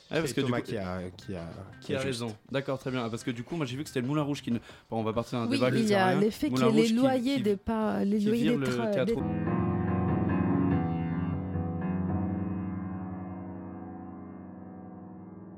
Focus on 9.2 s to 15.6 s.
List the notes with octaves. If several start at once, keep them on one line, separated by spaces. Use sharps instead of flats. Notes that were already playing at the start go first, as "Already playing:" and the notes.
Already playing: E2 G#2
F#2 A#2
F#2 A#2
E2 G#2
F#2 A#2
A#2 C#3
E2
F#2
E2
E2
F#2
E2 G#2